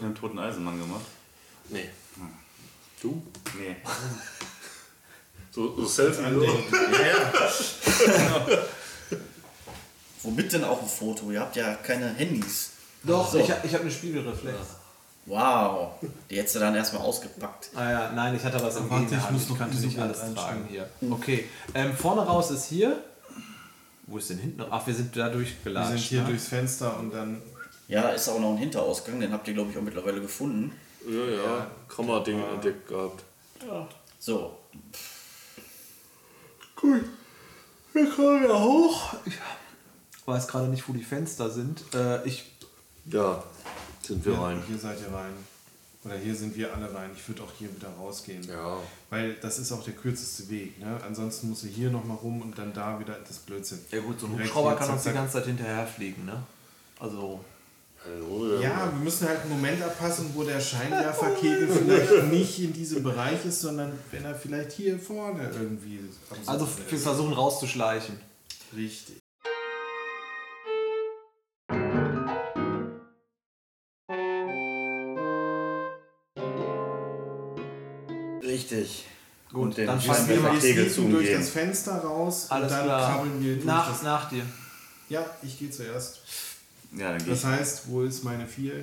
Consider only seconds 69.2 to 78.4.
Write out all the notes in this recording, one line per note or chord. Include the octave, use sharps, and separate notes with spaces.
A#4 G5 C6 D#6 A#6
A4
D#1 C#2 G#2 F#4 D#5 C7
C#2 D3 G#4 A#4 F#6
C3 D#6
A#4 B4 E5 F#5 G#5 A#5
G#2 E3 F#3 D#4
A#3
F#3 A5
C3 G5
D#3 C5
C#3 G3 G#3 C4
G#3 A3 F4
F4 B4 C#5 D#5
E4